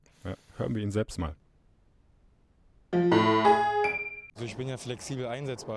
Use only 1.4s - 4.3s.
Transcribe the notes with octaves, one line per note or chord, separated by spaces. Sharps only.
F3
A2
G#4
D7